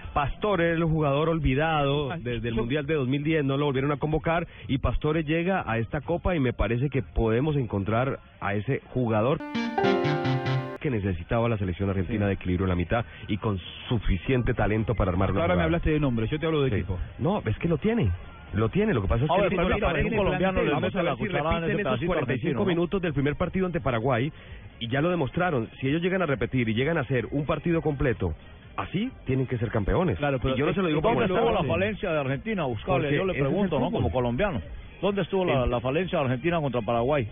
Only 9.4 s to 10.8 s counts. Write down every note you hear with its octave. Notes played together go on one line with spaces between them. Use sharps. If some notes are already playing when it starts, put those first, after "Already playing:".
Already playing: D4
A#3
G4
G3 C4 F4
D3
C3
C3